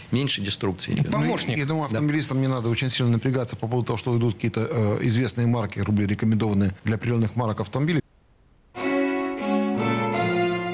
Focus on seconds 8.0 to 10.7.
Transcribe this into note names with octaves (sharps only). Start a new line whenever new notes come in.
C#4 E4 F#4
G#3 C#4 F#4
A#2 C#3 G#3 A4
A2 F3 F4 F5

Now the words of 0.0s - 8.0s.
меньше деструкции идет. Помощник. Ну, я думаю, автомобилистам да. не надо очень сильно напрягаться по поводу того, что идут какие-то э, известные марки, рубли рекомендованные для определенных марок автомобилей.